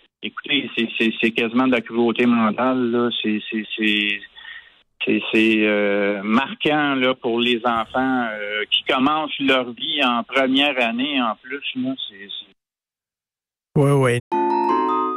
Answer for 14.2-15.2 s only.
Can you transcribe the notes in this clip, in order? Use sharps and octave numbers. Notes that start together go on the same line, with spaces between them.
A3 C#4 F4 A5
A#5
A#5
C4 D#4 F#4 A4 C6
D#6